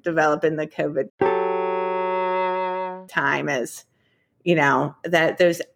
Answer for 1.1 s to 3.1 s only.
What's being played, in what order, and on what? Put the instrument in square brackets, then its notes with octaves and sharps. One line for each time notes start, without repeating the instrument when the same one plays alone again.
[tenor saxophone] F#3 [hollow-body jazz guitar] G4 A4